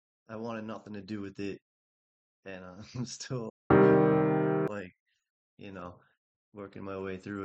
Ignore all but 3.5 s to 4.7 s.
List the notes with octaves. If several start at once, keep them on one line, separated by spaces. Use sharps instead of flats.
C3 D#3 G3